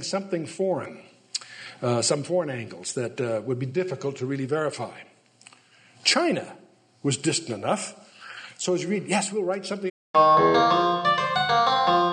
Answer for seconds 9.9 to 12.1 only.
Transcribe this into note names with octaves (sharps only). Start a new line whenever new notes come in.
D#3
E2
A#3
F3
D5
C5
F#5
A#3
C4
F3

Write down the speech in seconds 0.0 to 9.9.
something foreign, uh, some foreign angles that uh, would be difficult to really verify. China was distant enough, so as you read, yes, we'll write something